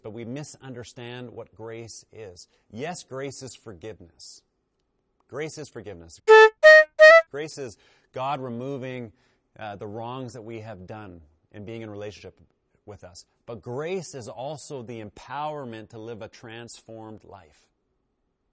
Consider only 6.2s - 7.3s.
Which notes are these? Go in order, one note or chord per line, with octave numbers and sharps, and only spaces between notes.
A4
D#5
D#5
E5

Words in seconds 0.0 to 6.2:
But we misunderstand what grace is. Yes, grace is forgiveness. Grace is forgiveness.